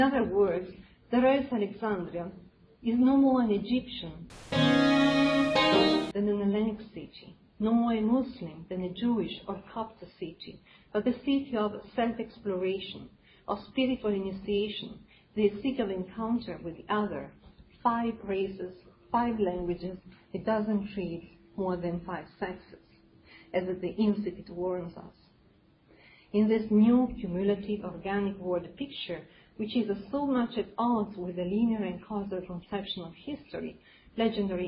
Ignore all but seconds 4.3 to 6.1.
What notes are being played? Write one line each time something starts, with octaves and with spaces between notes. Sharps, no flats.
D#3 B3 C#4 C5 D#5
D#4 C5 G#5 C#7
G3 A#3 E4 G4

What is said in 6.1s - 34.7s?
than an Hellenic city, no more a Muslim than a Jewish or Coptic city, but a city of self-exploration, of spiritual initiation, the city of encounter with the other, five races, five languages, a dozen creeds, more than five sexes, as the Institute warns us. In this new cumulative organic world picture, which is so much at odds with the linear and causal conception of history, legendary